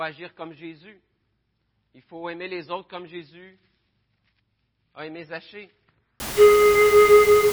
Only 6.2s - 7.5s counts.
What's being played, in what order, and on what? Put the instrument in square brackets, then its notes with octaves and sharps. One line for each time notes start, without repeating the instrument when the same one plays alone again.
[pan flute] G#4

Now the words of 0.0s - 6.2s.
agir comme Jésus. Il faut aimer les autres comme Jésus a aimé Zachée.